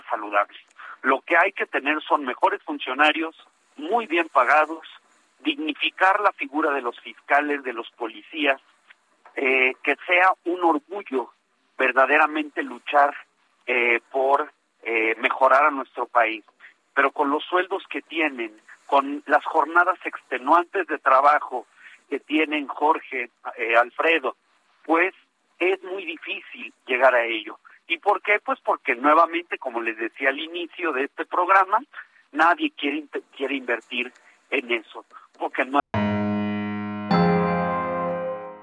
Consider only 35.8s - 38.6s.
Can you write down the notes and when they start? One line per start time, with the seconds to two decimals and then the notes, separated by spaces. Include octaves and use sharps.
35.94 G#2
37.11 F2 G#4 C5 G5 E6